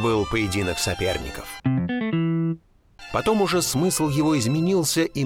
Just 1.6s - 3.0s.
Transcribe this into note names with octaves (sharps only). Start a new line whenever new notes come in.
C3
F2
B3
A3
E3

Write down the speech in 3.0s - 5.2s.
Потом уже смысл его изменился, и